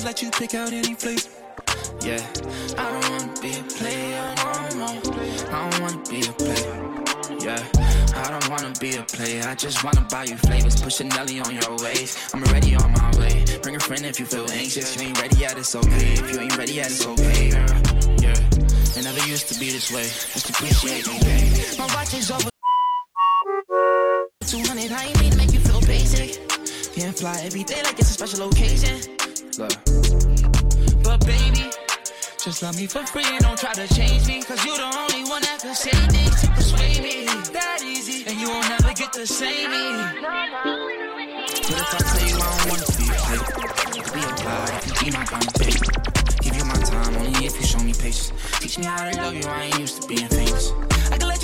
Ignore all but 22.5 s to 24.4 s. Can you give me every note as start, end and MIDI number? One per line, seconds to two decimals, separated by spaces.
22.63 22.97 83
23.16 23.41 82
23.16 23.41 85
23.44 23.60 67
23.44 23.60 68
23.69 24.21 66
23.69 24.21 70
23.69 24.21 73